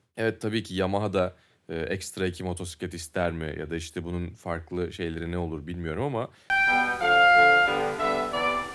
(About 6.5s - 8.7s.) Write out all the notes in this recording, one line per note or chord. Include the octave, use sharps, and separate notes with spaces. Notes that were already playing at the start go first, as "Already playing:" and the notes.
Already playing: G5
B2 G3 B3
D3 F3 A3 F5
D3 F3 A3
D3 G3 B3
D3 G3 B3 E5
C3 E3 B3 D5